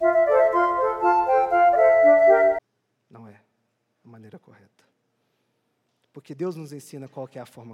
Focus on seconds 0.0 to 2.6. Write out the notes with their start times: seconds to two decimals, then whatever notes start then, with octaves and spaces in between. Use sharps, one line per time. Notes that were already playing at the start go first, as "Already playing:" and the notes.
0.01 F4 E5
0.14 E5
0.26 A4 C5 D5
0.38 E5
0.51 F4 C6
0.76 A4 C5
1.01 F4 A5
1.26 A4 C5 G5
1.51 F4 F5
1.71 D5
1.76 A4 C5 E5
2.01 D4
2.26 G4 A#4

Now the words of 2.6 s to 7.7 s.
não é a maneira correta. Porque Deus nos ensina qual é a forma